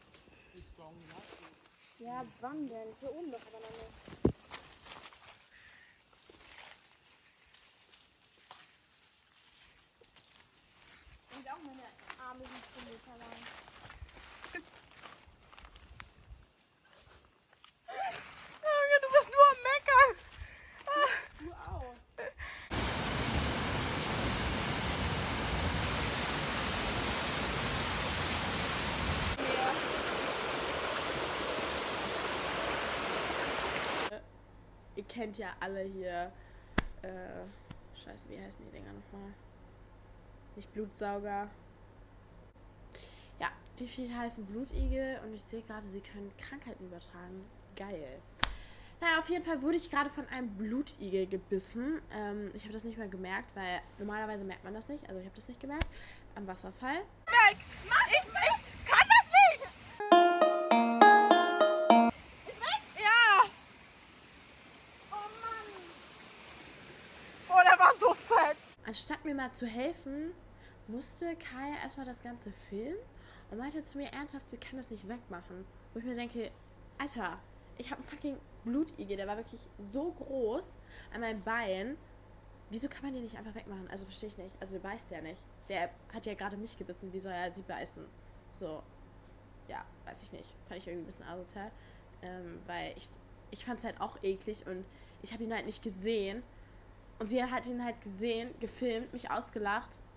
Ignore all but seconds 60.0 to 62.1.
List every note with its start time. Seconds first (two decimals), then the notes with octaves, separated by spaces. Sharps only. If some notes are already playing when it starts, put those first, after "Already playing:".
Already playing: G#4
60.12 F4
60.41 D#5
60.71 A#3
61.01 G#4
61.31 F4
61.61 D#5
61.90 A#3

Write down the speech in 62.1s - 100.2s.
Ist weg? Ja. Oh Mann. Oh, der war so fett. Anstatt mir mal zu helfen, musste Kaya erstmal das Ganze filmen und meinte zu mir ernsthaft, sie kann das nicht wegmachen. Wo ich mir denke, Alter, ich habe einen fucking Blutigel, der war wirklich so groß an meinem Bein. Wieso kann man den nicht einfach wegmachen? Also verstehe ich nicht. Also der beißt ja nicht. Der hat ja gerade mich gebissen. Wie soll er sie beißen? So, ja, weiß ich nicht. Fand ich irgendwie ein bisschen asozial. Ähm, weil ich, ich fand es halt auch eklig und ich habe ihn halt nicht gesehen. Und sie hat ihn halt gesehen, gefilmt, mich ausgelacht